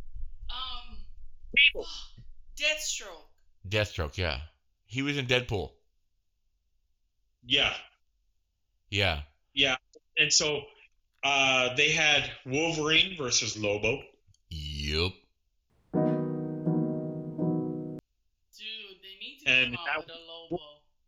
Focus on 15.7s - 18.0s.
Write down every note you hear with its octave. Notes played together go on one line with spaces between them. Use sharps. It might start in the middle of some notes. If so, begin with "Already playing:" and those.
D#3 F#3 B3 D#4
D#3 F#3 B3 D#4
D#3 F#3 B3 D#4